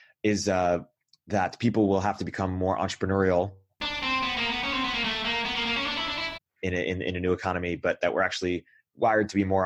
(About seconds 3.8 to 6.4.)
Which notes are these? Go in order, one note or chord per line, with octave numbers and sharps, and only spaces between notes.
D4
C4
B3
A#3
B3
C#4
C4
B3
A#3
A3
A#3
B3
A#3
A#3
C#4
D4
E4
D4
E4